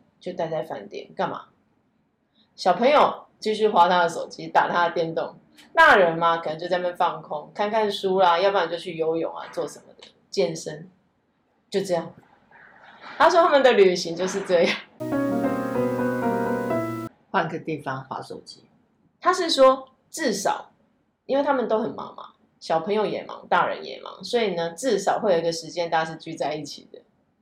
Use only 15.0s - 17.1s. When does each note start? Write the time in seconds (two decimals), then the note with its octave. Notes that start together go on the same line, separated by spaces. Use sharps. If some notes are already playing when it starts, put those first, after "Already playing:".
Already playing: B2 D#4 D#5
15.12 C#4 C#5
15.28 G3 A#3
15.44 C4 C5
15.75 B2 B3 B4
15.98 B3 B4
16.22 G3 A#3 A#4
16.46 B3 B4
16.70 A#2 E4 E5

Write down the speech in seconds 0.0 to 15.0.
就待在饭店干嘛？小朋友继续划他的手机，打他的电动。大人嘛，可能就在那边放空，看看书啦，要不然就去游泳啊，做什么的，健身。就这样。他说他们的旅行就是这样，